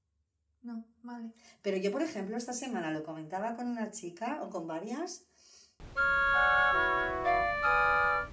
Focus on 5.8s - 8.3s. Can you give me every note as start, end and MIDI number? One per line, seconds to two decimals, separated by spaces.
5.97 7.14 73
5.97 7.04 89
6.34 6.70 74
6.34 6.70 78
6.34 6.70 80
6.73 7.42 64
6.73 7.42 66
6.73 7.42 71
7.25 8.23 74
7.25 7.51 77
7.63 8.18 71
7.63 8.18 80
7.63 8.18 87
7.63 8.20 89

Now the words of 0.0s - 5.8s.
No, vale. Pero yo, por ejemplo, esta semana lo comentaba con una chica o con varias,